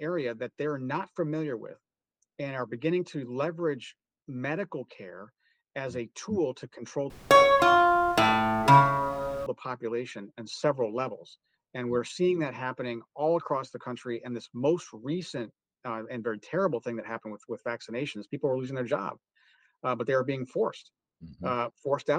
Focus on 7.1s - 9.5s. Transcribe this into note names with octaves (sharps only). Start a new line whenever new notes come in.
C#5
F4
A2
C#3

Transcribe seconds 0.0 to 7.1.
area that they're not familiar with, and are beginning to leverage medical care as a tool to control